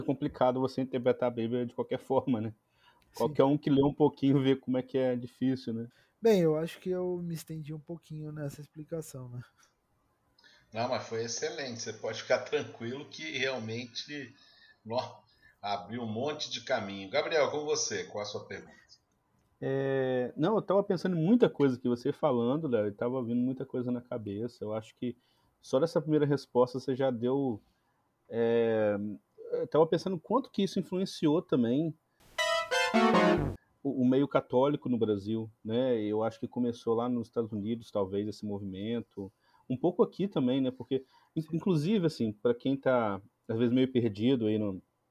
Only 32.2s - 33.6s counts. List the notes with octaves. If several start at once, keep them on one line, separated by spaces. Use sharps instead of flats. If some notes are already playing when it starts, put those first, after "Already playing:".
D#5 E5 B5
B4 C5 F5 A5 C6
A3 A#3 F#4 A4
F3 F#3 G#3 D#4 F4 F#4
G1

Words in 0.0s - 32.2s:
é complicado você interpretar a Bíblia de qualquer forma, né? Sim. Qualquer um que lê um pouquinho vê como é que é difícil, né? Bem, eu acho que eu me estendi um pouquinho nessa explicação, né? Não, mas foi excelente. Você pode ficar tranquilo que realmente abriu um monte de caminho. Gabriel, com você, qual a sua pergunta? É, não, eu estava pensando em muita coisa que você falando, Léo, estava vindo muita coisa na cabeça. Eu acho que só dessa primeira resposta você já deu. É, estava pensando quanto que isso influenciou também